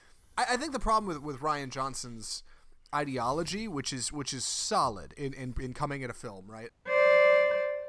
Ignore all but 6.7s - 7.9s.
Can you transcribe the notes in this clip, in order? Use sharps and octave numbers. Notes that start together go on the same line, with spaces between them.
C5 D5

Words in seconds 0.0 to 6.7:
I, I think the problem with, with Rian Johnson's ideology, which is which is solid in, in, in coming at a film, right?